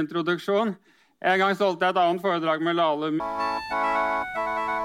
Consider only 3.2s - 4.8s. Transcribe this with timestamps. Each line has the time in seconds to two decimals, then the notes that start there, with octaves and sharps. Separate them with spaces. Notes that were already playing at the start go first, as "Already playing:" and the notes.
Already playing: A3 C#4 E4
3.39 A5
3.70 A3 C#4 E4 F#5
3.83 E5
3.94 F#5
4.35 A3 E4 E5
4.46 F#5
4.56 E5
4.67 F#5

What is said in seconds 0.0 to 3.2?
introduksjon. En gang så holdt jeg et annet foredrag med Lahlum